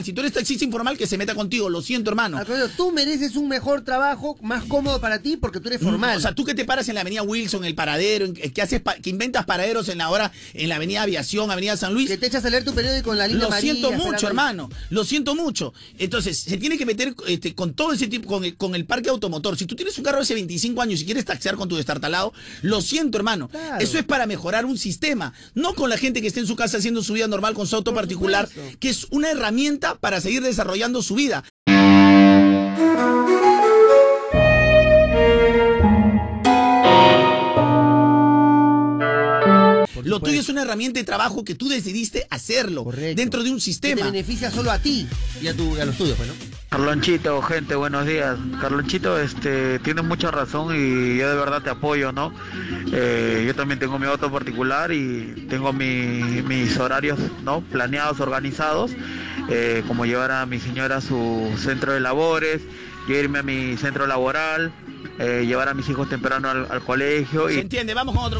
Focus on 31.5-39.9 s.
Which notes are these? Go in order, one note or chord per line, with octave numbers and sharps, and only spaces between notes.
G2
E4
B3
F#4
G#5
A4
C#5
E1 B1 E2 D#5
A#3 A#4
E2 A2 G#3
C4 G#4 B4 F#5 A5
F4 F#4 C5 D#5 A#5
B2 D4 D#5
D3 E5
G3 A4 D5